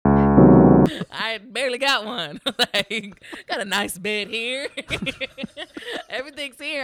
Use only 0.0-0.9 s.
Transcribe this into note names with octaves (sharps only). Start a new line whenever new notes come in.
C#2
C3 D#3 F#3 B3